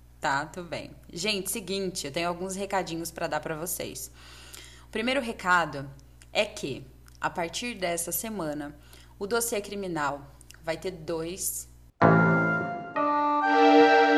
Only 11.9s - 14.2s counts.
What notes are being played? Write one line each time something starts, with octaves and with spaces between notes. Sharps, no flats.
A1 C3 E3 F5
D4 D#5
D4 A#4 E5 G5